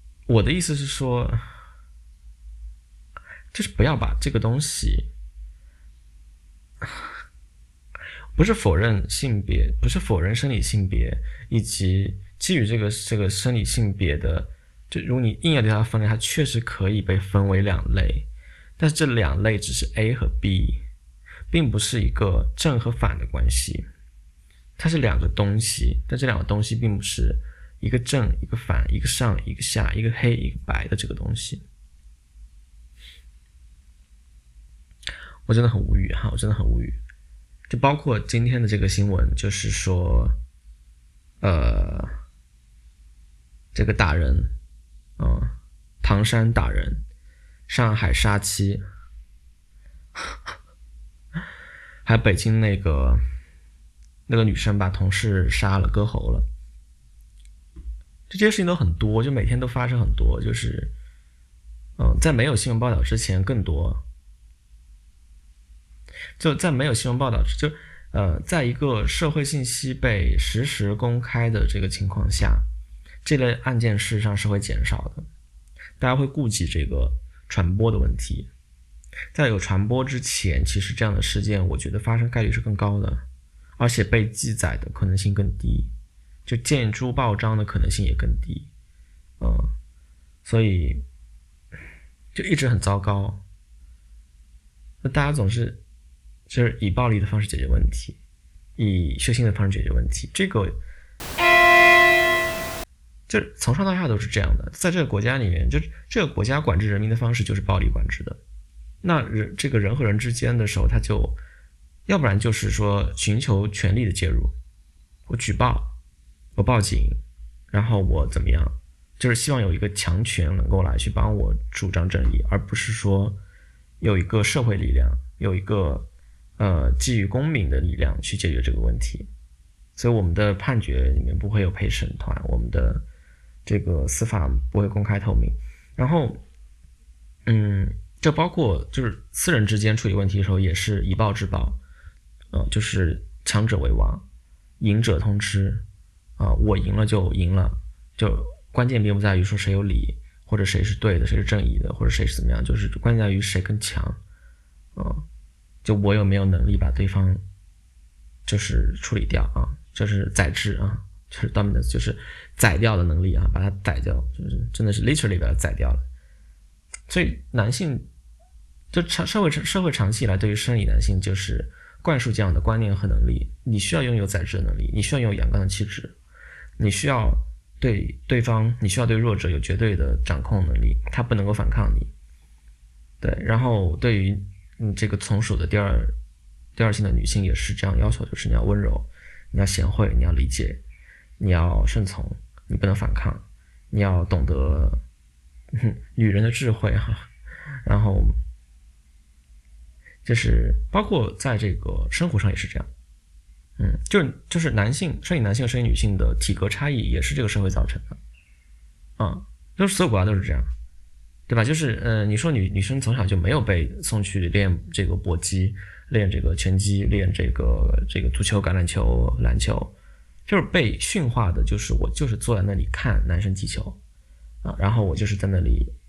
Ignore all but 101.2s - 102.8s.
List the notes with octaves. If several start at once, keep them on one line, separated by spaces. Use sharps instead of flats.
F4 E5